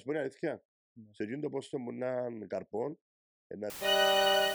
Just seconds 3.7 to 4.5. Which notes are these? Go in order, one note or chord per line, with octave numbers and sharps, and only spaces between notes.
G3 D#5 F#6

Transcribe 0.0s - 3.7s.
πω αλήθεια, ναι. σε εκείνο το πόστο μου να καρπών, ένα